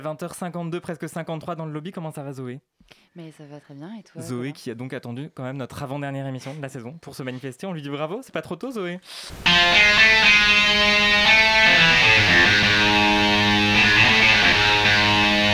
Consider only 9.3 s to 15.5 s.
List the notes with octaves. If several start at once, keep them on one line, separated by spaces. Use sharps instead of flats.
F3
G#3
A3
G#3
A3
F3
E3
B2
A2
G#2
F2
G#2
G#2
A2
G#2
A2
B2
A2
A2
G#2
F2
G#2
G#2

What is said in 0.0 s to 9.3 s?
20h52, presque 53 dans le lobby. Comment ça va Zoé? Mais ça va très bien et toi Zoé qui a donc attendu quand même notre avant-dernière émission de la saison pour se manifester. On lui dit bravo, c'est pas trop tôt Zoé?